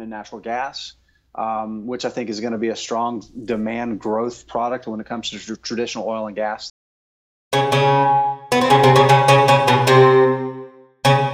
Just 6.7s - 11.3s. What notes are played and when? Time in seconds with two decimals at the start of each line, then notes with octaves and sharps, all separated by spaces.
7.53 C#3 C#4
7.72 C#3 C#4
8.52 B3
8.61 C4
8.70 C#3 C#4
8.84 C3 C4
8.96 C#3 C#4
9.09 C#3 C#4
9.28 C#3 C#4
9.48 C#3 C#4
9.67 B2 B3
9.87 C3 C4
11.05 C#3 C#4